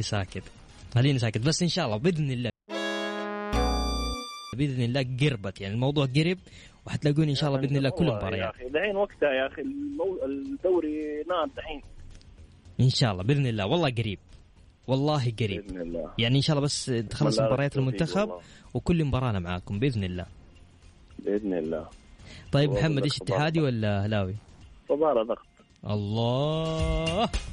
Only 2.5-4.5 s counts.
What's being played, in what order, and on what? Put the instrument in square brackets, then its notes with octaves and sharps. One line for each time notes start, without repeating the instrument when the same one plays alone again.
[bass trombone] G#3 [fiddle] E4 C#5
[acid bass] A#1 [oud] B3 C#4 [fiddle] D6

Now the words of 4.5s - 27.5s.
بإذن الله قربت. يعني الموضوع قرب وحتلاقوني إن شاء الله بإذن الله كل والله يا أخي دحين وقتها يا أخي. الدوري نار دحين. ان شاء الله بإذن الله. والله قريب. والله قريب. بإذن الله. يعني إن شاء الله بس تخلص مباريات المنتخب. وكل مباراة أنا معاكم بإذن الله. بإذن الله. طيب محمد إيش. اتحادي ولا أهلاوي؟ صبارة ضغط. الله.